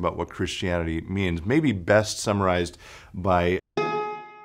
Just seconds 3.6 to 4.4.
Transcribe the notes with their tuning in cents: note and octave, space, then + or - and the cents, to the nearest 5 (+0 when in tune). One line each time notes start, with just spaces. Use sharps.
G#4 +25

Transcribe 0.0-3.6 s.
about what Christianity means. Maybe best summarized by